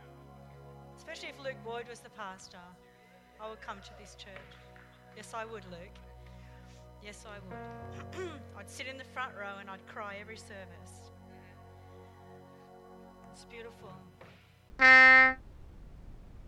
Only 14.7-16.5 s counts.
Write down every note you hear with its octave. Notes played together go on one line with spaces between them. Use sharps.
C4